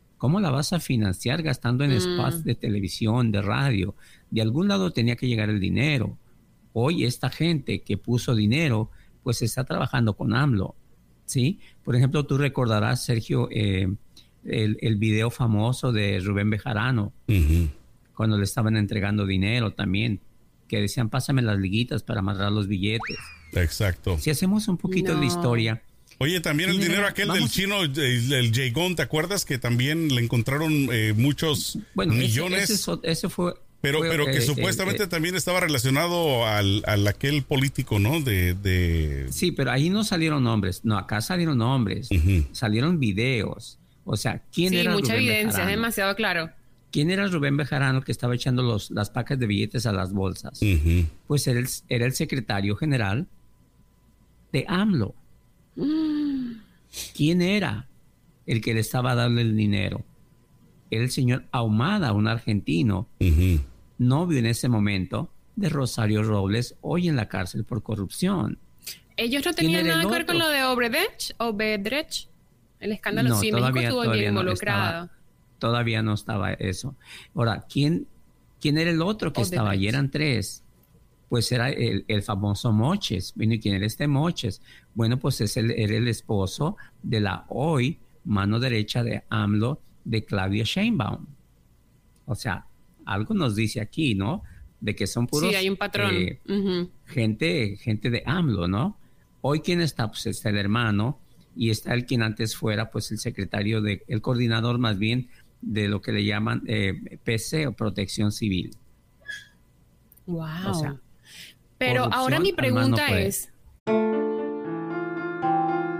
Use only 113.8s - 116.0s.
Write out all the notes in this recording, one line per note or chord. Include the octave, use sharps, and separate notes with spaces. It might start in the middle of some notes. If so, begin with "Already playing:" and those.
A3 F4
D4
D4
E3
F4
F4
E3 C4
F4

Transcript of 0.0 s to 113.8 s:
¿Cómo la vas a financiar gastando en Mm. spots de televisión, de radio? De algún lado tenía que llegar el dinero. Hoy esta gente que puso dinero, pues está trabajando con AMLO. ¿Sí? Por ejemplo, tú recordarás, Sergio, eh, el, el video famoso de Rubén Bejarano, cuando le estaban entregando dinero también, que decían, pásame las liguitas para amarrar los billetes. Exacto. Si hacemos un poquito de historia, Oye, también el dinero aquel del chino, el, el Jagon, ¿te acuerdas que también le encontraron eh, muchos bueno, millones? ese, ese fue... pero, fue, pero que eh, supuestamente eh, eh, también estaba relacionado al, al aquel político, ¿no? De, de... Sí, pero ahí no salieron nombres. No, acá salieron nombres. Salieron videos. O sea, ¿quién Sí, era mucha Rubén evidencia, es demasiado claro. ¿Quién era Rubén Bejarano que estaba echando los, las pacas de billetes a las bolsas? Pues era el, era el secretario general de AMLO. ¿Quién era el que le estaba dando el dinero? Era el señor Ahumada, un argentino, Ujú. novio en ese momento de Rosario Robles, hoy en la cárcel por corrupción. Ellos no ¿Quién tenían nada que ver con lo de Obredech, Obedrech, el escándalo. No, sí, México todavía- estuvo todavía bien no involucrado. estaba. Todavía no estaba eso. Ahora, ¿quién, quién era el otro que estaba? Y eran tres. Pues era el, el famoso Moches. Bueno, ¿y quién era este Moches? Bueno, pues es el, era el esposo de la hoy mano derecha de AMLO, de Claudia Sheinbaum. O sea, algo nos dice aquí, ¿no? De que son puros Sí, hay un patrón. eh, gente, gente de AMLO, ¿no? Hoy quién está, pues está el hermano y está el quien antes fuera, pues el secretario de, el coordinador más bien de lo que le llaman eh, PC o Protección Civil. Wow. O sea, Pero ahora mi pregunta es,